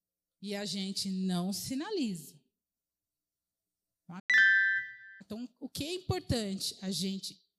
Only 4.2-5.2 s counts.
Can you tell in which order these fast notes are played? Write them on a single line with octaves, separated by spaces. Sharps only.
B6 A6 G6